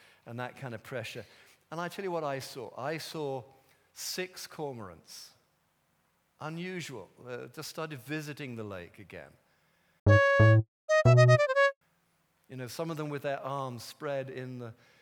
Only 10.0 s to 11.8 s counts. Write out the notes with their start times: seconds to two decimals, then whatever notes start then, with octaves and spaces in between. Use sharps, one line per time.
10.06 G#2 C#5
10.40 A2
10.89 D#5
11.05 B2 E5
11.17 D#5
11.28 D#5
11.38 D5
11.48 C5
11.55 C#5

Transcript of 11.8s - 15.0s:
You know, some of them with their arms spread in the,